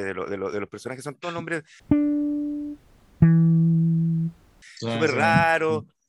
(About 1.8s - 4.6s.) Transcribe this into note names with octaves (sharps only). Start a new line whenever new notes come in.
D4
E3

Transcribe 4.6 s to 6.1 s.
súper raros.